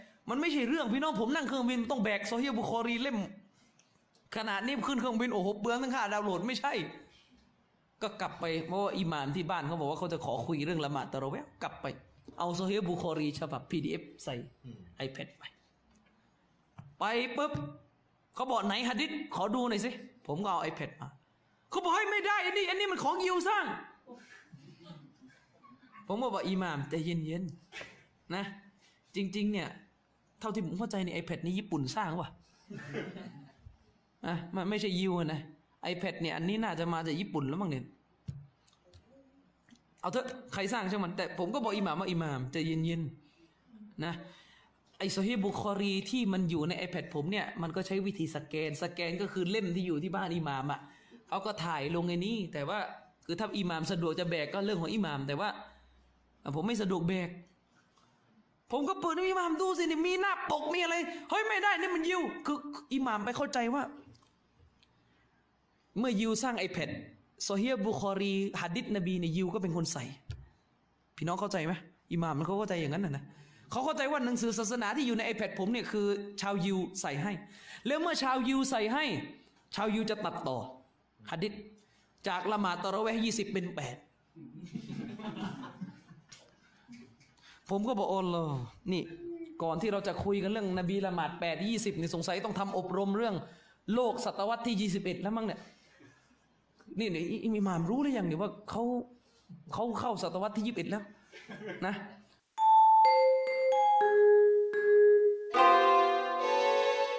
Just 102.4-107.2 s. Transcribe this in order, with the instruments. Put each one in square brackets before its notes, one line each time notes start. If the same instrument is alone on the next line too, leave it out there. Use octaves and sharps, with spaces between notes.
[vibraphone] A5
C5
C5
G#5
G#4
G#4
[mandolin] B3 G4 C5 [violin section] F4
[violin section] A4 B4 C#5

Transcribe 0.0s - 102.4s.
มันไม่ใช่เรื่องพี่น้องผมนั่งเครื่องบินต้องแบกซอเฮียะบุคอรีเล่มขนาดนี้ขึ้นเครื่องบินโอ้โหเปลืองทั้งค่าดาวน์โหลดไม่ใช่ก็กลับไปเพราะว่าอิหมามที่บ้านเขาบอกว่าเขาจะขอคุยเรื่องละหมาดตะเราะเวกลับไป เอาโซเฮีบุคอรีฉบับ PDF ใส่ iPad ไป ไปปุ๊บเขาบอกไหนฮะดิษขอดูหน่อยสิ ผมก็เอา iPad มา เขาบอกให้ไม่ได้อันนี้อันนี้มันของยิวสร้างผมก็บอกอิหม่ามใจเย็นๆนะจริง ๆ เนี่ย เท่าที่ผมเข้าใจใน iPad นี้ญี่ปุ่นสร้างว่ะะมันไม่ใช่ยิวอะนะ iPad เนี่ยอันนี้น่าจะมาจากญี่ปุ่นแล้วมั้งเนี่ย เอาเถอะใครสร้างช่างมัน แต่ผมก็บอกอิหม่ามว่าอิหม่ามใจเย็นๆนะ ไอโซฮีบุคอรีที่มันอยู่ใน iPad ผมเนี่ยมันก็ใช้วิธีสแกน สแกนก็คือเล่มที่อยู่ที่บ้านอิหม่ามอะ เขาก็ถ่ายลงในนี้ แต่ว่าคือถ้าอิหม่ามสะดวกจะแบกก็เรื่องของอิหม่าม แต่ว่าผมไม่สะดวกแบกผมก็เปิดอิหม่ามดูสินี่มีหน้าปกมีอะไรเฮ้ยไม่ได้นี่มันยิวคืออิหม่ามไปเข้าใจว่า เมื่อยิวสร้าง iPad โซเฮียบุคอรีฮัดดิษนบีเนี่ยยิวก็เป็นคนใส่พี่น้องเข้าใจไหมอิหม่ามมันเขาเข้าใจอย่างนั้นนะนะ เขาเข้าใจว่าหนังสือศาสนาที่อยู่ใน iPad ผมเนี่ยคือ ชาวยิวใส่ให้แล้วเมื่อชาวยิวใส่ให้ชาวยิวจะตัดต่อฮัดดิษจากละหมาดตะระเวยี่สิบเป็นแปดผมก็บอกโอ้โลนี่ก่อนที่เราจะคุยกันเรื่องนบีละหมาดแปดยี่สิบนี่สงสัยต้องทำอบรมเรื่องโลกศตวรรษที่ยี่สิบเอ็ดแล้วมั้งเนี่ยนี่เนี่ยอิหมามรู้หรือยังเนี่ยว่าเขาเขาเข้าศตวรรษที่ยี่สิบเอ็ดแล้วนะ